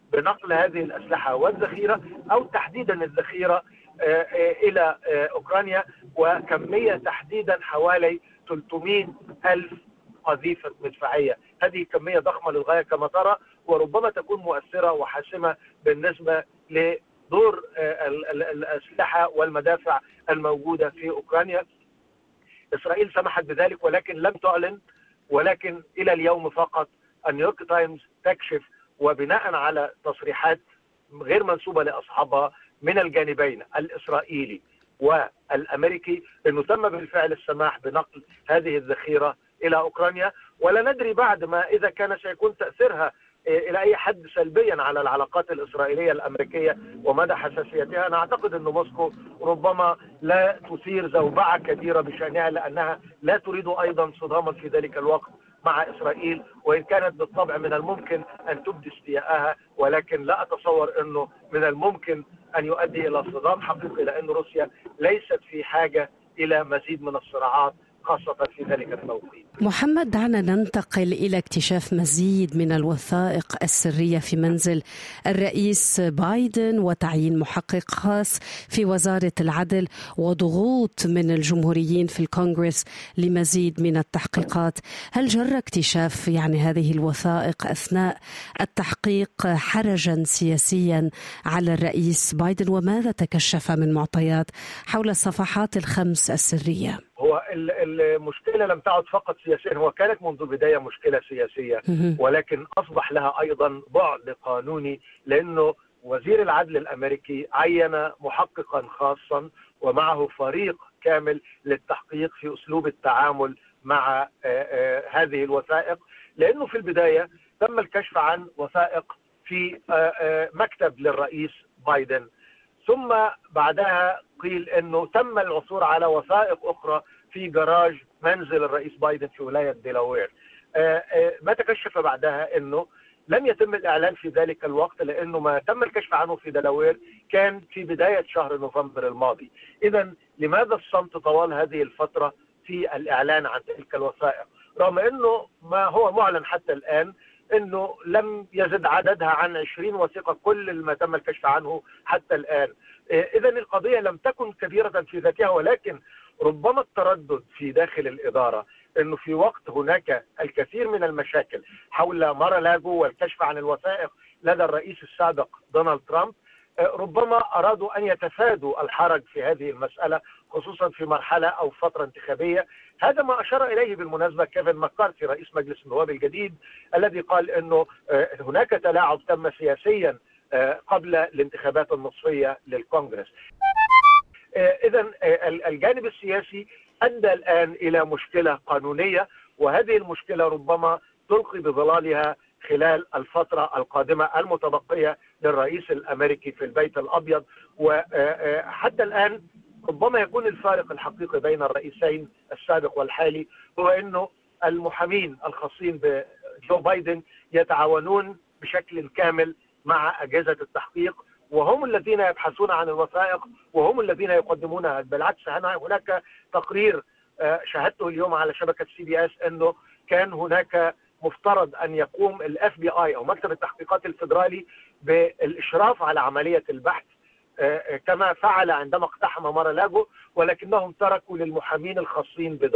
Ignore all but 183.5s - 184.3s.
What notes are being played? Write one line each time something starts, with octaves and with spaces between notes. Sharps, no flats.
G5
A5
C6
D6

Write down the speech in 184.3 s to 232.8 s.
آه، اذا الجانب السياسي ادى الآن إلى مشكلة قانونية وهذه المشكلة ربما تلقي بظلالها خلال الفترة القادمة المتبقية للرئيس الأمريكي في البيت الأبيض وحتى الآن ربما يكون الفارق الحقيقي بين الرئيسين السابق والحالي هو أنه المحامين الخاصين بجو بايدن يتعاونون بشكل كامل مع أجهزة التحقيق وهم الذين يبحثون عن الوثائق وهم الذين يقدمونها بالعكس هناك تقرير آه، شاهدته اليوم على شبكة CBS أنه كان هناك مفترض أن يقوم ال FBI أو مكتب التحقيقات الفدرالي بالإشراف على عملية البحث. آه، آه، كما فعل عندما اقتحم مارالاجو ولكنهم تركوا للمحامين الخاصين